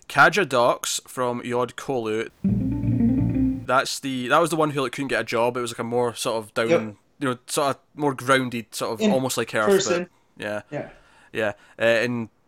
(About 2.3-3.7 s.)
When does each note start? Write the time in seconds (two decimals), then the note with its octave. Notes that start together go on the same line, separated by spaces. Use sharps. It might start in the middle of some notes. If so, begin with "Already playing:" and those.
2.44 G3
2.48 A#1 A#2 A3
2.60 C4
2.72 D4
2.83 A#1 D4
2.87 A#2 C4
3.00 A#3
3.09 C4
3.17 A#1 A#2 D4
3.29 D4
3.34 C4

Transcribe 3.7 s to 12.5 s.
That's the that was the one who like couldn't get a job. It was like a more sort of down, Yep. you know, sort of more grounded, sort of In almost like Earth, person. but yeah, yeah. yeah. Uh, and